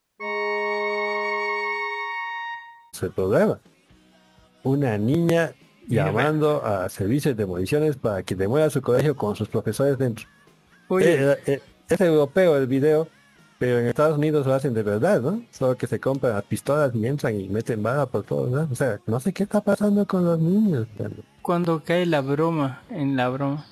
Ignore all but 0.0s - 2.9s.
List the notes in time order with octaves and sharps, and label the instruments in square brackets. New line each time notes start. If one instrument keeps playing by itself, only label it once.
[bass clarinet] G#3 [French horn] G#4 [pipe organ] A#5 [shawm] C#6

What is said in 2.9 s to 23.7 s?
es el problema. Una niña llamando a servicios de demoliciones para que demuela su colegio con sus profesores dentro. Oye, Eh, eh, es europeo el video, Pero en Estados Unidos lo hacen de verdad, ¿no? Solo que se compran las pistolas y entran y meten bala por todos lados. O sea, no sé qué está pasando con los niños. Carlos. Cuando cae la broma en la broma.